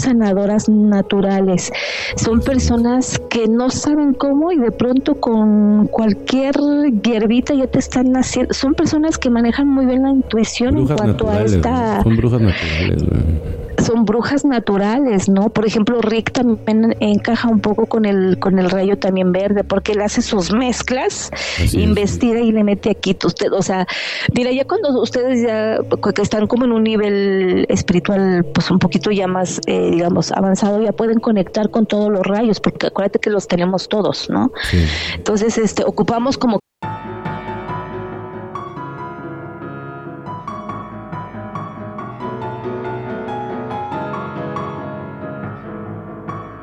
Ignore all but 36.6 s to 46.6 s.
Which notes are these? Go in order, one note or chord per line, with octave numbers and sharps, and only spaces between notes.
A1 A5
A2 F#3
A1 A5
A2 F#3 A5
A1 B5
A2 F#3
A1
A2 F#3
C#2 C#6
C#3 E3 B5
C#2 B5
C#3 E3
C#2
C#3 E3
C#2
C#3 E3
A1 B5
A2 G#3 C#6
A1 C#6
A2 G#3
A1 B5
A2 G#3
A1 C#6
A2 G#3
B1 C#6
B2 F#3 A3 B5
B1 A5
B2 F#3 A3
B1 A5
B2 F#3 A3
B1 G#5
B2 F#3 A3
F#2 G#5
C#3 E3 G#3 A5
F#2 C#6
C#3 E3 G#3
F#2 C#6
C#3 E3 G#3
F#2
C#3 E3 G#3
A1
G#2 E3 A3
A1
G#2 E3 A3
A1 C#6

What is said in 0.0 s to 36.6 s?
sanadoras naturales, son personas que no saben cómo y de pronto con cualquier hierbita ya te están haciendo, son personas que manejan muy bien la intuición en cuanto a esta... Son brujas naturales son brujas naturales, ¿no? Por ejemplo, Rick también encaja un poco con el con el rayo también verde, porque él hace sus mezclas, investiga y le mete aquí. Usted, o sea, mira, ya cuando ustedes ya que están como en un nivel espiritual, pues un poquito ya más, eh, digamos, avanzado, ya pueden conectar con todos los rayos, porque acuérdate que los tenemos todos, ¿no? Entonces, este, ocupamos como